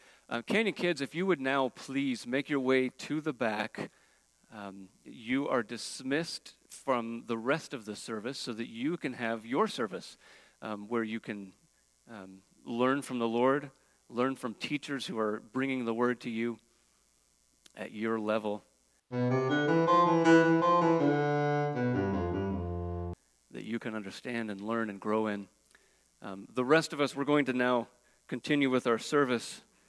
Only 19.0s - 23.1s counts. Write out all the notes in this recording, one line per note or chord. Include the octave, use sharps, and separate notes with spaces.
B2
C3
D3
E3
F3
E3
E3
E3
F3
E3
D3
B2
G2
F2
G2
F2